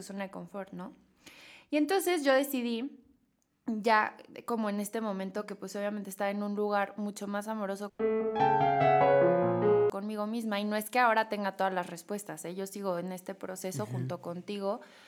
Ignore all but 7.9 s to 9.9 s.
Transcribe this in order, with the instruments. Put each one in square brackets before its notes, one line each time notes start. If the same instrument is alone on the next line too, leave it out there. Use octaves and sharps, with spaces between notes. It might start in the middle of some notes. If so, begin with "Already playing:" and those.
[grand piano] A3
A3
G#5
C#3 G5 A5
C#3 F5 G5
C#3 E5 F#5
C#3 B4 C#5
F3
A#2
G#3